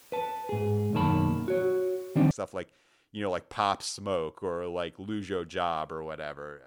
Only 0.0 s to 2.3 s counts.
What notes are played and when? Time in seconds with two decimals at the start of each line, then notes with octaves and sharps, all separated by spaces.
0.12 B4 A5
0.49 G#2 G#4
0.93 B1 F#2 D#3 A#3 A5 B5
1.48 F#4 C#5
2.16 D#3 G3 C4 D4 D#4